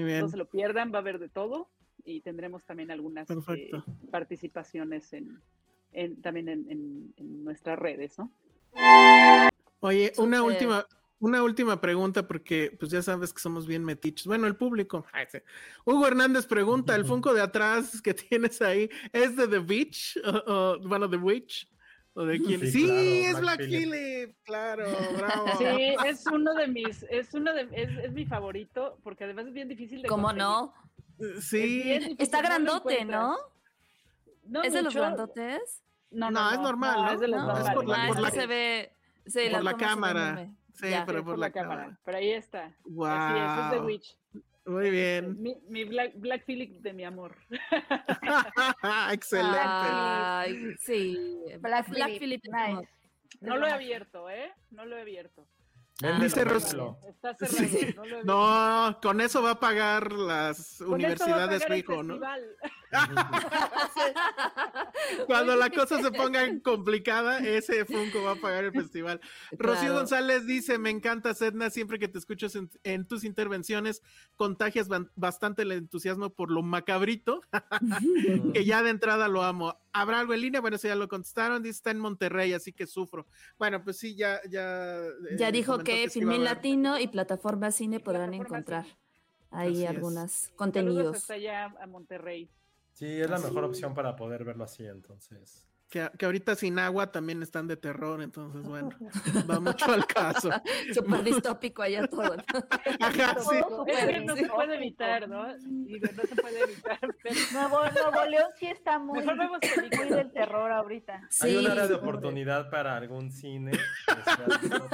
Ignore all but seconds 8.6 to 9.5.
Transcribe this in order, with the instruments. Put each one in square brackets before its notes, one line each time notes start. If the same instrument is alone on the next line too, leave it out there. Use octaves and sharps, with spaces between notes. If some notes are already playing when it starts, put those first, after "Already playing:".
[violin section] B3 E4 G4 A5 C6